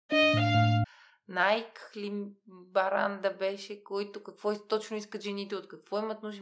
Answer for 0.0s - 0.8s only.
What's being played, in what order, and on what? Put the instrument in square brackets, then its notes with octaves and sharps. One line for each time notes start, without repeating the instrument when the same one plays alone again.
[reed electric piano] D4 [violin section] D#5
[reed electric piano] A2
[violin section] F5
[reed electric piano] A2